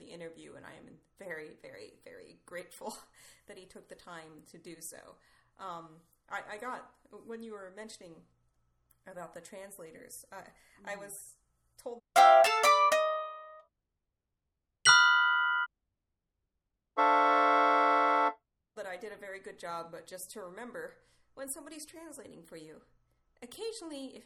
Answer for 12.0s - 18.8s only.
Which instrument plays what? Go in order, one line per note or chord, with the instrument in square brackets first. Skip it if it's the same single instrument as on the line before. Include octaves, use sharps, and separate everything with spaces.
[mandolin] E4 G4 C5 F5
A4 F5 A5
D5 B5 D6
D#5
[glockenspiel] B5 D#6 F6 F#6 B6 F#7
[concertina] D4 A4 C5 E5 F5 C#6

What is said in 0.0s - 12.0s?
the interview. And I am very, very, very grateful that he took the time to do so. Um, I, I got, when you were mentioning about the translators, I, I was told